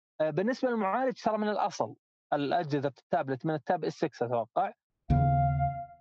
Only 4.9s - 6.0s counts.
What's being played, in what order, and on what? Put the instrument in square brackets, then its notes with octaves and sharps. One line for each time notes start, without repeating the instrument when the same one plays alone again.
[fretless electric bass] D#2 C#3 B3 [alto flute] F5